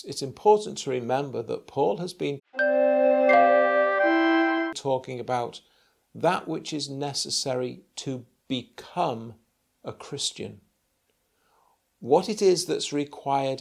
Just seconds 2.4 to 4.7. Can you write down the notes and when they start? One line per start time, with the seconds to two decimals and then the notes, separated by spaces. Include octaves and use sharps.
2.59 C4 C5 D5 G6
3.29 G4 F5 C7
4.00 E4 G5 C6